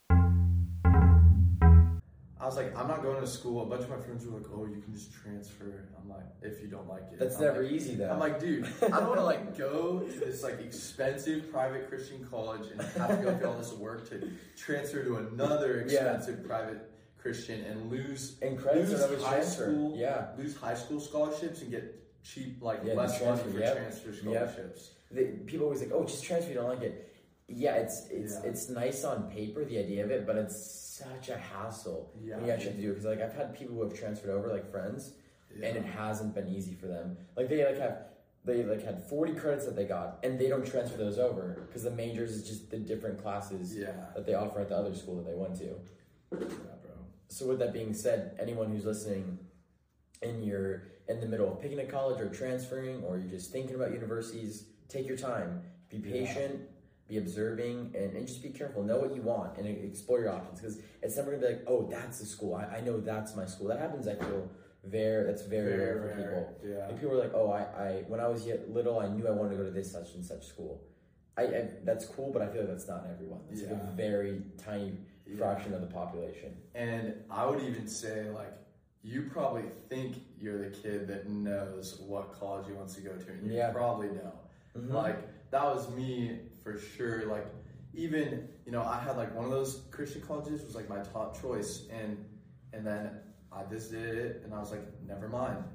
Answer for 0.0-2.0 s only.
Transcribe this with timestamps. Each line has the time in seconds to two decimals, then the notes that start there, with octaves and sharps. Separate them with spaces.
0.10 F2
0.85 F2
0.94 E2
1.02 F2
1.11 E2
1.31 G2
1.36 F2
1.62 E2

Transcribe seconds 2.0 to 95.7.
I was like, I'm not going to school. A bunch of my friends were like, oh, you can just transfer. I'm like, if you don't like it. that's I'm never like, easy though I'm like, dude, I don't want to like go to this like expensive private Christian college and have to go through all this work to transfer to another Yeah. expensive private Christian and lose And credits lose high transfer. school Yeah. lose high school scholarships and get cheap, like Yeah, less money for yep. transfer Yep. scholarships. the, people always like, oh, just transfer. You don't like it. Yeah, it's it's Yeah. it's nice on paper, the idea of it, but it's such a hassle Yeah. when you actually have to do it. Because like I've had people who have transferred over, like friends, and it hasn't been easy for them. Like they like have they like had forty credits that they got, and they don't transfer those over because the majors is just the different classes Yeah. that they offer at the other school that they went to. Yeah, bro. So with that being said, anyone who's listening and you're in the middle of picking a college or transferring or you're just thinking about universities, take your time. Be Yeah. patient, be observing, and, and just be careful. Know what you want and explore your options because it's never gonna be like, oh, that's the school. I, I know that's my school. That happens, I feel, very, that's very, Very rare for people. yeah. And people are like, oh, I, I, when I was yet little, I knew I wanted to go to this such and such school. I, I that's cool, but I feel like that's not everyone. It's like a Yeah. very tiny Yeah. fraction of the population. And I would even say, like, you probably think you're the kid that knows what college he wants to go to, and you Yeah. probably know. Mm-hmm. Like, that was me for sure. Like, even, you know, I had like one of those Christian colleges was like my top choice, and and then I visited it and I was like, never mind.